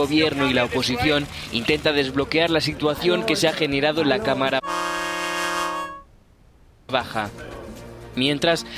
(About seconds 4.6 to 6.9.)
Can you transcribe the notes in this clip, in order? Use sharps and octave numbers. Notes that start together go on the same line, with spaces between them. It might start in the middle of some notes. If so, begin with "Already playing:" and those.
F3 D#4 C#5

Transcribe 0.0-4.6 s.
gobierno y la oposición intenta desbloquear la situación que se ha generado en la Cámara